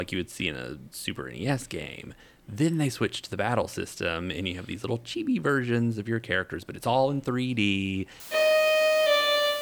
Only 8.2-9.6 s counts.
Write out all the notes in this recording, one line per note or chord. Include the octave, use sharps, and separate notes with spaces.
D#5
D5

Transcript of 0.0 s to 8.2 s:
like you would see in a Super NES game. Then they switch to the battle system, and you have these little chibi versions of your characters, but it's all in 3D.